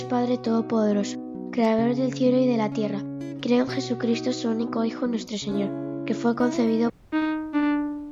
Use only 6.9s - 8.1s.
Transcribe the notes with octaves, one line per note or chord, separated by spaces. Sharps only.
D#4
D4